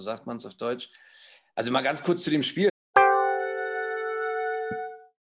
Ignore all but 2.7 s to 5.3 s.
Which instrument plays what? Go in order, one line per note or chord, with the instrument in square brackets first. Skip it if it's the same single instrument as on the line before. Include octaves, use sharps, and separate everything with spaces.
[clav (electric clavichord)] G4 C5 G5 [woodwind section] A4 F#5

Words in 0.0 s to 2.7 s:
sagt man es auf Deutsch. Also mal ganz kurz zu dem Spiel.